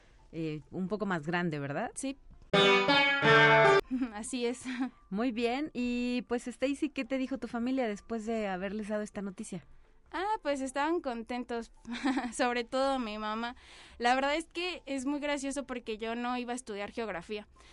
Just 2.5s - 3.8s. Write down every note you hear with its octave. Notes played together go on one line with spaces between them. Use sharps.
G3 B3
C#4
D3 A3
G4